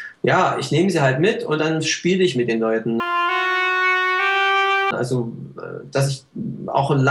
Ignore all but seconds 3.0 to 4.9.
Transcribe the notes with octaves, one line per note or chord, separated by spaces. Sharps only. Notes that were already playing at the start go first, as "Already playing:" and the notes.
Already playing: F4
F#4
G4